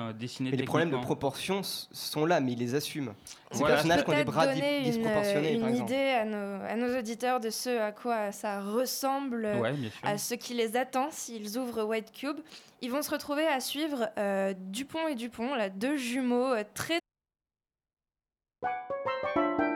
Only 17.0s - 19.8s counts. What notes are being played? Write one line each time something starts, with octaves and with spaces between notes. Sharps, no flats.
B4 F#5 G#5 D6
C#5
C5 A#5 C6 E6
D5 G5 C#6
D4 F4 C#5 E5 A5 B5
D4 E4 A#4 E5 G5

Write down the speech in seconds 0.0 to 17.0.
euh, dessiner. Mais les problèmes de proportion sont là, mais il les assume. Ces Voilà. personnages qui ont des bras donner une, disproportionnés, une par exemple. idée à nos, à nos auditeurs de ce à quoi ça ressemble, Ouais, bien sûr. à ce qui les attend s'ils ouvrent White Cube. Ils vont se retrouver à suivre euh, Dupont et Dupont, là, deux jumeaux euh, très